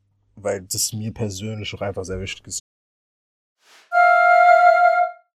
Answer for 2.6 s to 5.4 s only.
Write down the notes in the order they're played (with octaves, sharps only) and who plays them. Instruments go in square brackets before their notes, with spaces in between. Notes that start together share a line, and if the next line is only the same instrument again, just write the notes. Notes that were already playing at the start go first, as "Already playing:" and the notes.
[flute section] E5 F5 F6